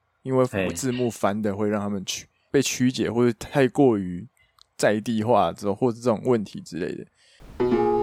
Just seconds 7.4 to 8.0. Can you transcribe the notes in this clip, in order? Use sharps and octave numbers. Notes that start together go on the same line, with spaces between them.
B2
A#2 G#4